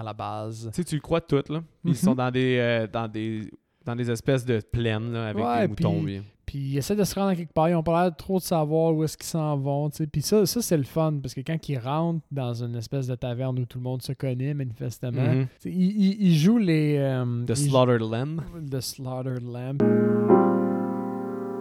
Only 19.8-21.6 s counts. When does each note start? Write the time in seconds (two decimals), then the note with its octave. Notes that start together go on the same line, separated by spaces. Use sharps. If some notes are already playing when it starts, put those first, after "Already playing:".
Already playing: A#2 G#3 D#4
20.28 G3 C4 F4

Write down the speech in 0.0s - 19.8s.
la base. tu sais, tu le crois tout. Là. Ils Mhm. sont dans des, euh, dans des dans des espèces de plaines là, avec Ouais, des moutons. puis- puis- Puis ils essaient de se rendre à quelque part. Ils ont pas l'air trop de savoir où est-ce qu'ils s'en vont. tu sais. Puis ça, ça c'est le fun, parce que quand ils rentrent dans une espèce de taverne où tout le monde se connaît, manifestement, Mhm. ils, ils- ils jouent les... euh, The Slaughtered Lamb. The Slaughtered Lamb.